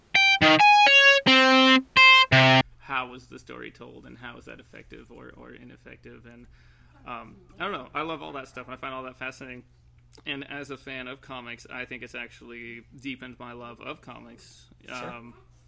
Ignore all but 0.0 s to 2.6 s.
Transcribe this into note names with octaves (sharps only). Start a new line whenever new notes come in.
G5
D#3
G#5
C#5
C4
C5
C3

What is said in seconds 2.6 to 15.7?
how was the story told and how is that effective or, or ineffective? And um, I don't know. I love all that stuff and I find all that fascinating. And as a fan of comics I think it's actually deepened my love of comics. Um,